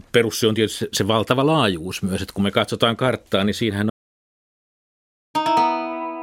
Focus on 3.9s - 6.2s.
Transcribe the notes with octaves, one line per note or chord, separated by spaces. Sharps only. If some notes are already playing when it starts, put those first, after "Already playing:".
D#4
E4
B3